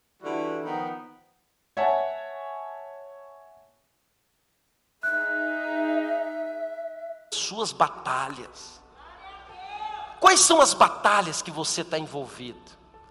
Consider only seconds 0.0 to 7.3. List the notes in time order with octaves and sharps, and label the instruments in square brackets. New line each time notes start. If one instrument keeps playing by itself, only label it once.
[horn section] D3 E3 G3 E4 F#4
D#3 F3 B3 D#4
[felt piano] C#5 E5 F#5 G#5 A5
[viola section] D#4 G#4 [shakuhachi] E5 [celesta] F#6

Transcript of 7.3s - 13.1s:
suas batalhas. Quais são as batalhas que você está envolvido?